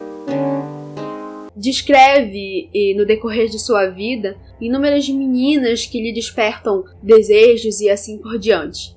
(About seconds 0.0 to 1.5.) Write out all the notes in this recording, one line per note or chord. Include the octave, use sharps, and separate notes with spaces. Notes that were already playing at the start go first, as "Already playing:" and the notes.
Already playing: G3 A#3 D#4
D3 G3 B3 C#4
G#3 C4 D#4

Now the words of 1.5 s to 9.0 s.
Descreve, e, no decorrer de sua vida, inúmeras meninas que lhe despertam desejos e assim por diante.